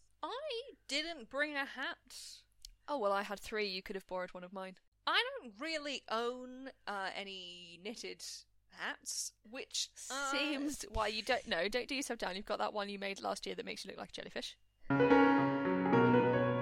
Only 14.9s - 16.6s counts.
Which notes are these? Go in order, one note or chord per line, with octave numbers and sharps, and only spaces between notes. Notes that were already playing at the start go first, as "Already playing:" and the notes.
Already playing: C#3
B4
C#4 A#4
C#3
F#3
G#4
B2 A#4
B4
B2
C#5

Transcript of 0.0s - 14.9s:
I didn't bring a hat. Oh well, I had three. You could have borrowed one of mine. I don't really own uh, any knitted hats, which uh, Seems why you don't know. Don't do yourself down. You've got that one you made last year that makes you look like a jellyfish.